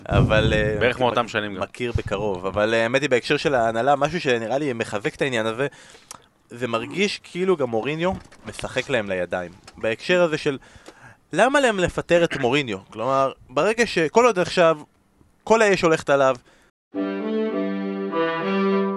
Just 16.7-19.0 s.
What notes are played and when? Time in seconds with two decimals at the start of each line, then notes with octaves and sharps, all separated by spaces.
16.94 G3 D4 B4 E5
17.23 A3
17.53 G3 D4 B4 E5
18.11 E3 B4 E5 B5 D6
18.42 G3
18.71 B4 E5 B5 D6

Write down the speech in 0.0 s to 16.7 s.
אבל... אה, בערך מאותם שנים גם. מכיר בקרוב, אבל אה, האמת היא בהקשר של ההנהלה, משהו שנראה לי מחזק את העניין הזה, זה מרגיש כאילו גם מוריניו משחק להם לידיים. בהקשר הזה של למה להם לפטר את מוריניו? כלומר, ברגע שכל עוד עכשיו כל האש הולכת עליו,